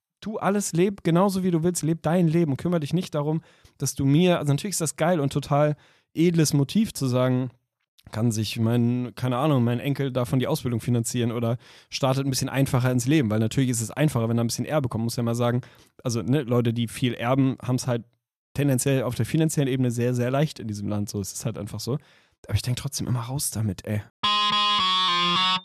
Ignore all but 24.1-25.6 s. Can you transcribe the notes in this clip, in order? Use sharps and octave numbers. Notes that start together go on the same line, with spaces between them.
G#3
G#3
F#3
F3
F#3